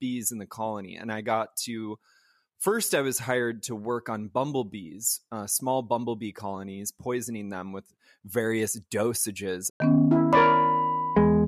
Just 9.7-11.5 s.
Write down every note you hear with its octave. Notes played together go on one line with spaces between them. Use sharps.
D#3 B3 C#4
E4
A#4 C#5 D5 B5
E2 G#3